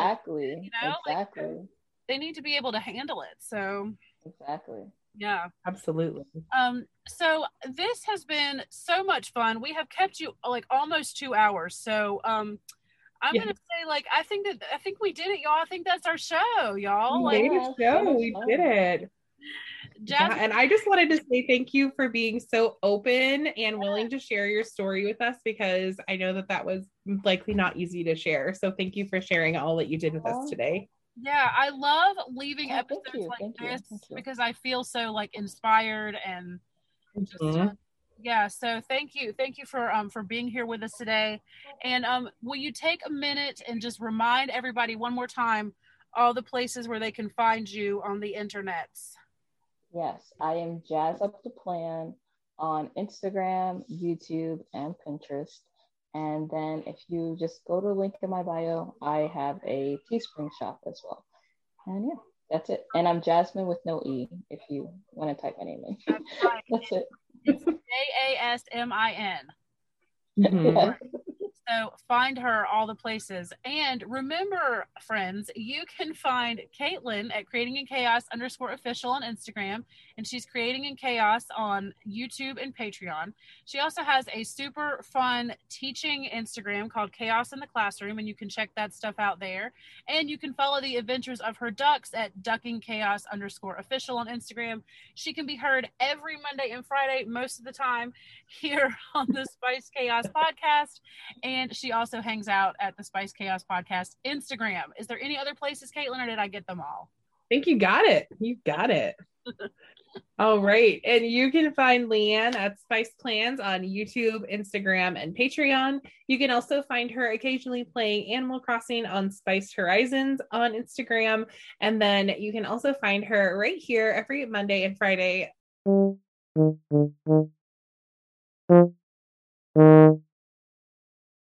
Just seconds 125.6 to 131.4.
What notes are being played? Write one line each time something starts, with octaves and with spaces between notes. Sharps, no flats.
G3
D#3
D3
D#3
F3
D#3